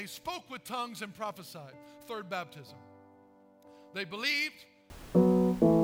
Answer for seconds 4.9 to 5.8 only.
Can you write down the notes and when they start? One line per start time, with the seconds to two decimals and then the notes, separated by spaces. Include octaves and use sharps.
5.15 F#3 B3
5.61 E3 A3